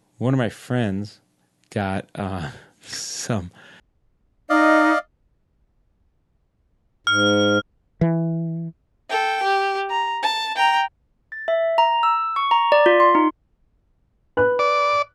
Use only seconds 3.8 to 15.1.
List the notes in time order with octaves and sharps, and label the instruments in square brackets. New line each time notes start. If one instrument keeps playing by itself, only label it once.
[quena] D#4 [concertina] D5 D#5 F5
[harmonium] G#2 [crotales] F6
[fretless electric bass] E3
[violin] A4 G5
G4
A#5
A5
G5 A#5
[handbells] A6
E5
A#5
E6
C#6
A#5
D5
F4
C6
D#4
[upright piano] B4 F#6
[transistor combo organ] D5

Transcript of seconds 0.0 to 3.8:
one of my friends got uh, some.